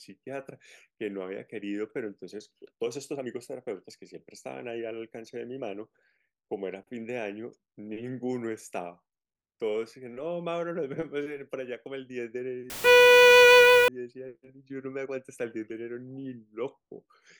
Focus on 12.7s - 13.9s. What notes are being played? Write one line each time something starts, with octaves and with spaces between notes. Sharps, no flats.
B4